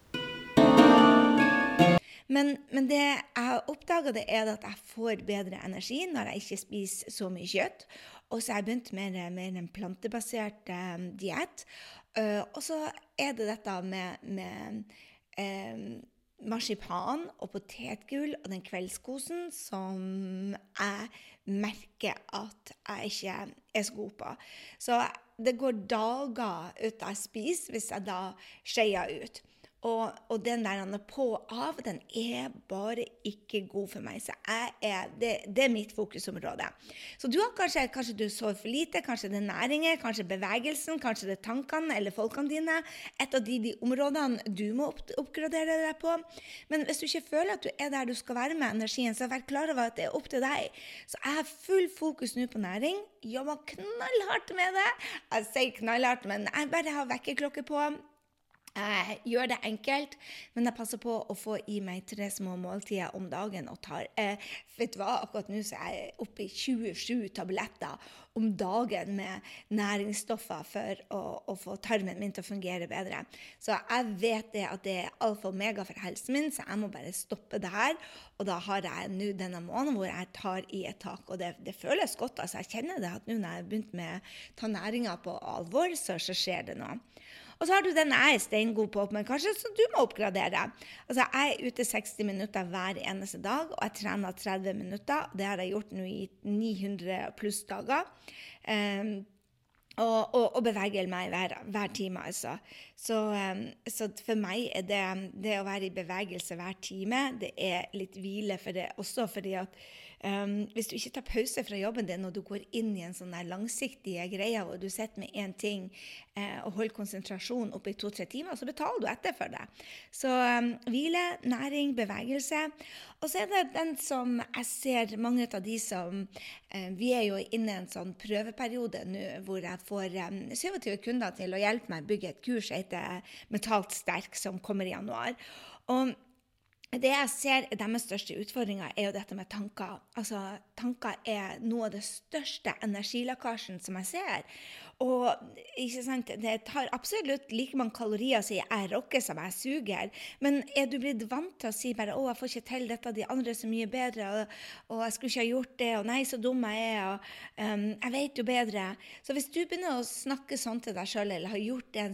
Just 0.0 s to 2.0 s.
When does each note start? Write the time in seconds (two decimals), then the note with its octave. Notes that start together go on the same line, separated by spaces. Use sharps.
0.14 B4
0.57 A3 C4 D4 D#4
0.77 A#3 C4 D4 D#4
0.98 D5
1.38 C#5 G#5 A5
1.79 F3 F4 C#5 C#6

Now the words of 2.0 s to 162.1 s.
Men, men det jeg har oppdaga, er at jeg får bedre energi når jeg ikke spiser så mye kjøtt. Og så har jeg begynt med, med en plantebasert eh, diett. Uh, og så er det dette med, med um, marsipan og potetgull og den kveldskosen som jeg merker at jeg ikke er så god på. Så det går dager uten jeg spiser, hvis jeg da skeier ut. Og, og den der han er på og av, den er bare ikke god for meg. Så er, det, det, er mitt fokusområde. Så du har kanskje, kanskje du sover for lite, kanskje det er næringer, kanskje bevegelsen, kanskje det er tankene eller folkene dine. Et av de, de områdene du må opp, oppgradere deg på. Men hvis du ikke føler at du er der du skal være med energien, så vær klar over at det er opp til deg. Så jeg har full fokus nå på næring. Jobber knallhardt med det. Jeg sier knallhardt, men jeg bare har vekkerklokke på. Jeg gjør det enkelt, men jeg passer på å få i meg tre små måltider om dagen. og tar, eh, vet du hva, Akkurat nå så er jeg oppe i 27 tabletter om dagen med næringsstoffer for å, å, få tarmen min til å fungere bedre. Så jeg vet det at det er alfa og omega for helsen min, så jeg må bare stoppe det her. Og da har jeg nå denne måneden hvor jeg tar i et tak, og det, det føles godt. altså Jeg kjenner det at nå når jeg har begynt med ta næringa på alvor, så, så skjer det noe. Og så har du den jeg er steingod på, men kanskje så du må oppgradere. Altså, Jeg er ute 60 minutter hver eneste dag, og jeg trener 30 minutter. Det har jeg gjort nå i 900 pluss dager. Um, og, og, og beveger meg hver, hver time, altså. Så, um, så, for meg er det, det å være i bevegelse hver time, det er litt hvile for det også. fordi at um, hvis du ikke tar pause fra jobben din og du går inn i en sånn langsiktig greie, og du sitter med én ting uh, og holder konsentrasjon oppe i to-tre timer, så betaler du etter for det. Så um, hvile, næring, bevegelse. Og så er det den som jeg ser mange av de som uh, Vi er jo inne i en sånn prøveperiode nå hvor jeg får um, 27 kunder til å hjelpe meg å bygge et kurs som heter Mentalt sterk, som kommer i januar. Og det jeg ser er deres største utfordringer, er jo dette med tanker. Altså, tanker er noe av det største energilekkasjen som jeg ser. Og ikke sant, det tar absolutt like mange kalorier å 'jeg rocker' som 'jeg suger'. Men er du blitt vant til å si bare 'å, jeg får ikke til dette, de andre er så mye bedre', og, og 'jeg skulle ikke ha gjort det', og 'nei, så dum jeg er', og um, 'jeg vet jo bedre'. Så hvis du begynner å snakke sånn til deg sjøl, eller har gjort det en